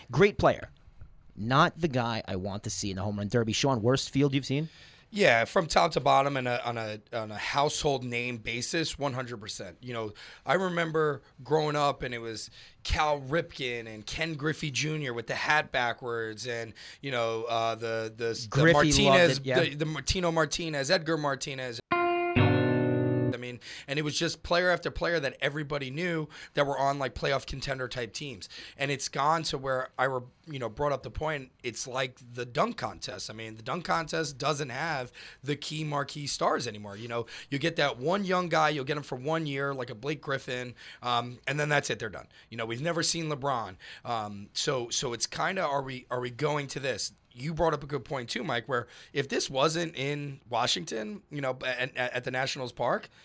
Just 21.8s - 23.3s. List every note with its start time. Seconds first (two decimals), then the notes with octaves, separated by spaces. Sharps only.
21.92 F4
22.36 G#2 B2 D#3 D4